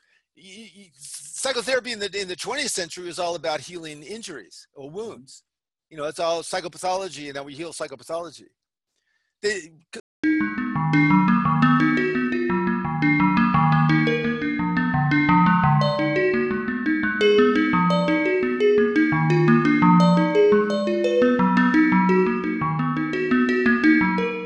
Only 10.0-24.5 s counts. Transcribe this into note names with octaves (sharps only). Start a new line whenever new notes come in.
D#4
G#3
B3
D#3
D4
F#3
A#3
D#3
B3
D#4
F#4
B3
F4
F#3
A#3
D#3
D4
F#3
A#3
D#3
A#3
D#4
A#4
A#3
D4
F3
B3
D3
D4
F3
G#3
D3
D5
D#4
F#4
A#3
G#3
B3
D#4
G#3
G#4
B3
D#4
F3
D5
D#4
F#4
B3
G#4
A#3
D#4
D#3
F4
A#3
D4
F3
D5
D#4
G#4
G#3
D5
F4
B4
B3
F#3
B3
D#4
F#3
F#4
A#3
D#4
D#3
B3
D#4
F#4
B3
F#4
A#3
D#4
F#3
A#4